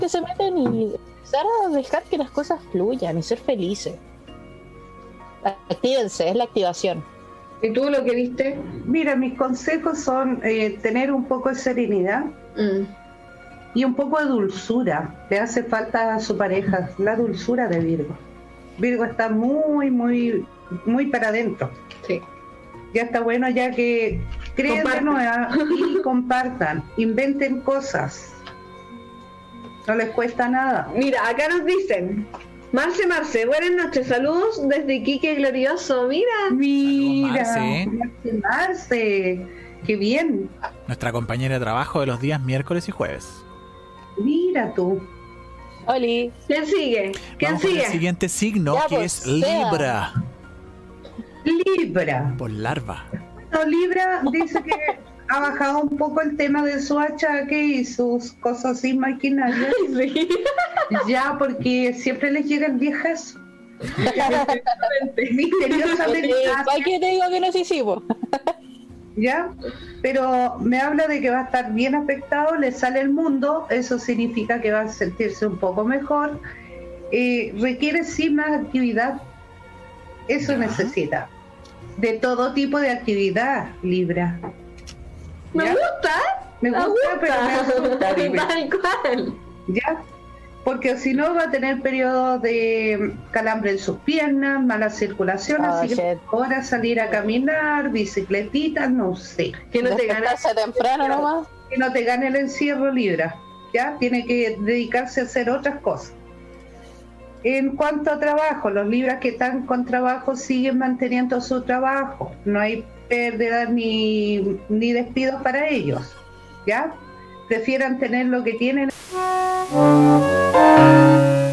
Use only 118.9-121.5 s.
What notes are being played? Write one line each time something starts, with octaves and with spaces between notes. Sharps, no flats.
F#4
D3 C4 D4
F#2 C#5
D#3 D#4 C5 F5 A5
C#3